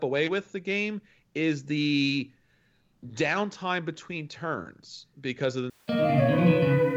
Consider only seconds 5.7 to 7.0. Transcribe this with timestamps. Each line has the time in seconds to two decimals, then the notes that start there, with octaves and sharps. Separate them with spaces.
5.89 A#3 D#5
5.99 D#3 F5
6.09 C#3
6.18 B2 C#5
6.29 D#3
6.33 B4
6.38 F3
6.47 D#3
6.62 C#3